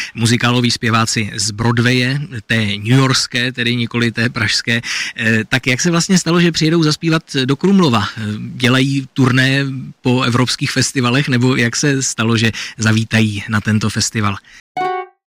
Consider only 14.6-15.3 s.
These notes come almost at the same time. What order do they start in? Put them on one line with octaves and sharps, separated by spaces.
F#5 F#4 G4